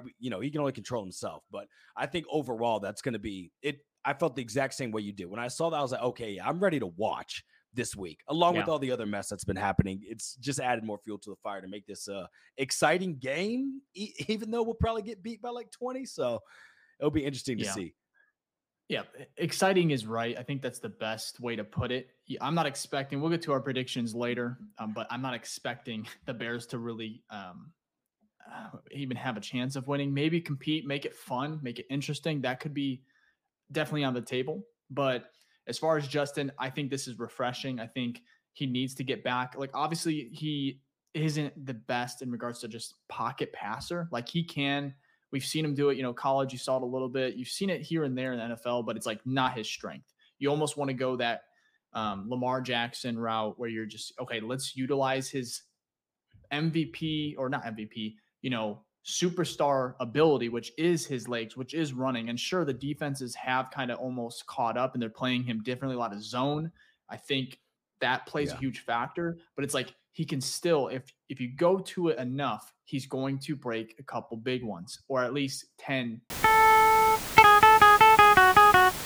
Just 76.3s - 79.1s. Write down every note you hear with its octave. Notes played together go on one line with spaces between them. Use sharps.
A4
A4
G#4
A4
G#4
A4
G#4
F#4
G#4
F#4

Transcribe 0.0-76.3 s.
We, you know, he can only control himself, but I think overall that's gonna be it. I felt the exact same way you did when I saw that. I was like, okay, yeah, I'm ready to watch this week, along with all the other mess that's been happening. It's just added more fuel to the fire to make this a exciting game, e- even though we'll probably get beat by like 20. So it'll be interesting to Yeah. see. Yeah, exciting is right. I think that's the best way to put it. I'm not expecting. We'll get to our predictions later, um, but I'm not expecting the Bears to really um, uh, even have a chance of winning. Maybe compete, make it fun, make it interesting. That could be definitely on the table. But as far as Justin, I think this is refreshing. I think he needs to get back. Like obviously, he isn't the best in regards to just pocket passer. Like he can We've seen him do it, you know, college, you saw it a little bit. You've seen it here and there in the NFL, but it's like not his strength. You almost want to go that um, Lamar Jackson route where you're just, okay, let's utilize his MVP or not MVP, you know, superstar ability, which is his legs, which is running. And sure, the defenses have kind of almost caught up and they're playing him differently, a lot of zone. I think that plays a huge factor, but it's like he can still, if if you go to it enough, he's going to break a couple big ones or at least 10,